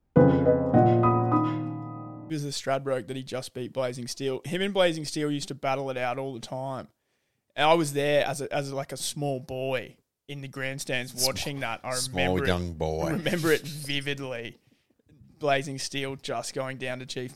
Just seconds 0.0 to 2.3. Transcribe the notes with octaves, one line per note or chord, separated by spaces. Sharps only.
F2 C#3 F3 B4
B4 D#5
A#2 F3 D#5 F#5
B5 D#6
D#3 B5 D#6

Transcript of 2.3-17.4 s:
was the Stradbroke that he just beat Blazing Steel. Him and Blazing Steel used to battle it out all the time. And I was there as a, as like a small boy in the grandstands watching that. I Small remember it, young boy. remember it vividly. Blazing Steel just going down to Chief